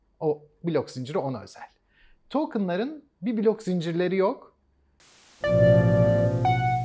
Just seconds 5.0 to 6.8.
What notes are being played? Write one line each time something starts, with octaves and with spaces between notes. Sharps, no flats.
A1 B2 F3 D5
F#5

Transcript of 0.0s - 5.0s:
O blok zinciri ona özel. Tokenların bir blok zincirleri yok.